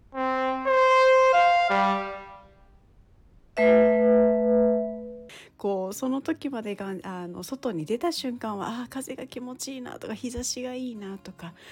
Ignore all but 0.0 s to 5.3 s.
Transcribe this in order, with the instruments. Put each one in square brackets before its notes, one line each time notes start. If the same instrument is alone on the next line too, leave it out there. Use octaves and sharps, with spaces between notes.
[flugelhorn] C4
C5
F5
G3
[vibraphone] A3 B4 E5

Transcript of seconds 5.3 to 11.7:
こうその時までがあの外に出た瞬間はあ風が気持ちいいなとか日差しがいいなとか